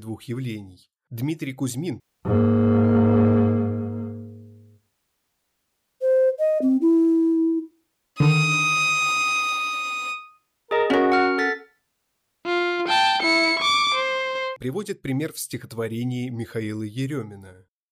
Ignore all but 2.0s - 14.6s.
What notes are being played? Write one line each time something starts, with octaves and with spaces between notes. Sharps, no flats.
G#2 A#3
C5
D#5
C4
E4
D3 D#3 D#6
G#4 A#4 D#5
C#4 F#4 A#4
F#5 F6
A4 A6 B6
F4
G5 A5
E4 C#7
C#6 D6
C5